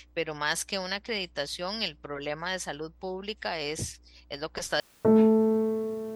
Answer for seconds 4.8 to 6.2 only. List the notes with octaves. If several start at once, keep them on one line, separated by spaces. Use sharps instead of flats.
A3